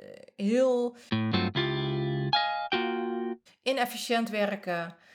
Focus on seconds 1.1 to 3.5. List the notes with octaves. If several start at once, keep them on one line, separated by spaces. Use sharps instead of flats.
A2
G2 F#3 A3 C4 F4 F#4
C#2 E4 F4 G4
D#5 F5 G#5
A#3 F4 F#4 G5